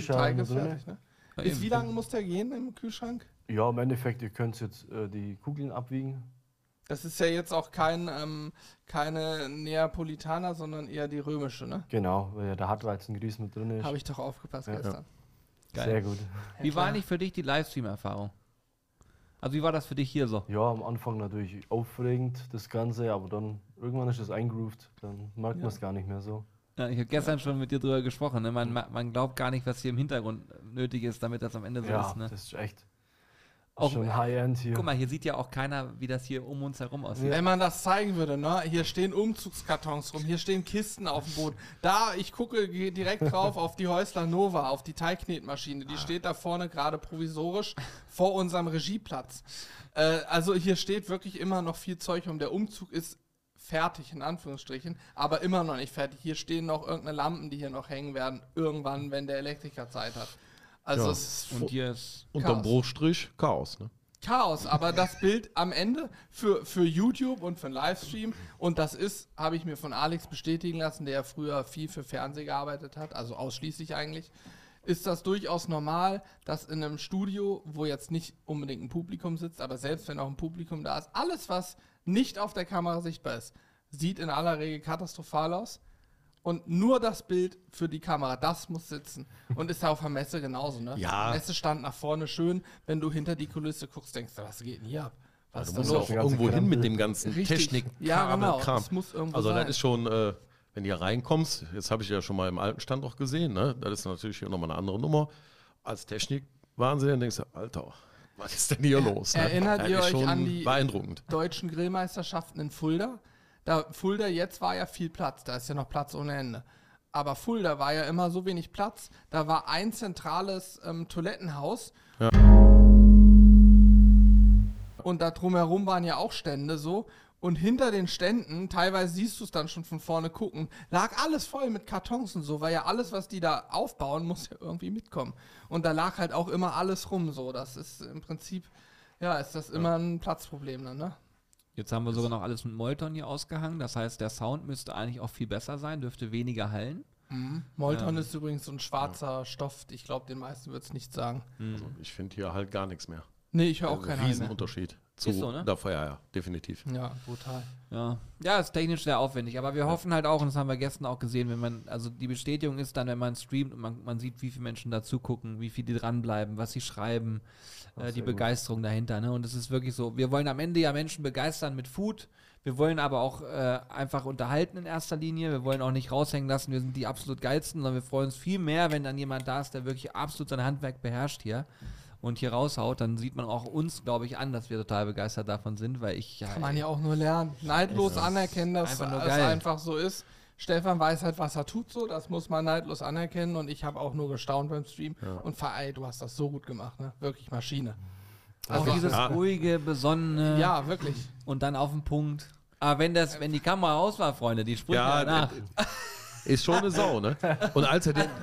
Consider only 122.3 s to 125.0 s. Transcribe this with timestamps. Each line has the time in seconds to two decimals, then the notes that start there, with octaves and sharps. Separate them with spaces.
122.32 G1 G#3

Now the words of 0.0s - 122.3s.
ja Teig ist drin. fertig, ne? Ja, wie lange muss der gehen im Kühlschrank? Ja, im Endeffekt, ihr könnt jetzt äh, die Kugeln abwiegen. Das ist ja jetzt auch kein, ähm, keine Neapolitaner, sondern eher die römische, ne? Genau, weil ja der Hartweizengrieß mit drin ist. Habe ich doch aufgepasst Ja. gestern. Geil. Sehr gut. Wie war eigentlich für dich die Livestream-Erfahrung? Also wie war das für dich hier so? Ja, am Anfang natürlich aufregend, das Ganze, aber dann irgendwann ist es eingrooved. Dann merkt man es gar nicht mehr so. Ja, ich habe gestern schon mit dir drüber gesprochen. Ne? Man, man glaubt gar nicht, was hier im Hintergrund nötig ist, damit das am Ende so ja, ist. Ne? das ist echt Auch- schon High-End hier. Guck mal, hier sieht ja auch keiner, wie das hier um uns herum aussieht. Wenn man das zeigen würde, ne? Hier stehen Umzugskartons rum, hier stehen Kisten auf dem Boden. Da, ich gucke direkt drauf auf die Häusler Nova, auf die Teigknetmaschine. Die steht da vorne gerade provisorisch vor unserem Regieplatz. Äh, also hier steht wirklich immer noch viel Zeug um. Der Umzug ist fertig, in Anführungsstrichen, aber immer noch nicht fertig. Hier stehen noch irgendeine Lampen, die hier noch hängen werden, irgendwann, wenn der Elektriker Zeit hat. Also Ja. es ist Und hier ist. Unterm. Bruchstrich Chaos, ne? Chaos, aber das Bild am Ende für, für YouTube und für einen Livestream, und das ist, habe ich mir von Alex bestätigen lassen, der früher viel für Fernsehen gearbeitet hat, also ausschließlich eigentlich, ist das durchaus normal, dass in einem Studio, wo jetzt nicht unbedingt ein Publikum sitzt, aber selbst wenn auch ein Publikum da ist, alles, was nicht auf der Kamera sichtbar ist, sieht in aller Regel katastrophal aus. Und nur das Bild für die Kamera, das muss sitzen. Und ist ja auf der Messe genauso, ne? Ja. Messestand nach vorne schön. Wenn du hinter die Kulisse guckst, denkst du, was geht denn hier ab? Was Du ist musst ja auch irgendwo hin mit dem ganzen. Technik, Ja, genau. Kram. Das muss irgendwo also sein. das ist schon, äh, wenn du hier reinkommst, jetzt habe ich ja schon mal im alten Standort gesehen, ne? Das ist natürlich hier nochmal eine andere Nummer. Als Technik Wahnsinn, dann denkst du, Alter, was ist denn hier los? ne? Erinnert Das ihr euch schon an die- beeindruckend. Deutschen Grillmeisterschaften in Fulda. Da Fulda jetzt war ja viel Platz, da ist ja noch Platz ohne Ende. Aber Fulda war ja immer so wenig Platz. Da war ein zentrales ähm, Toilettenhaus Ja.